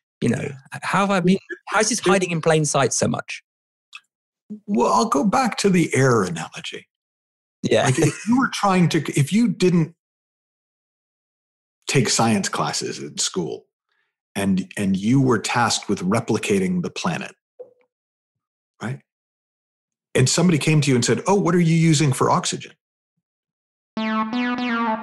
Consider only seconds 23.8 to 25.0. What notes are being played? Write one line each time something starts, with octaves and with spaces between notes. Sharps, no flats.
A3
B3
B3
A#3
A3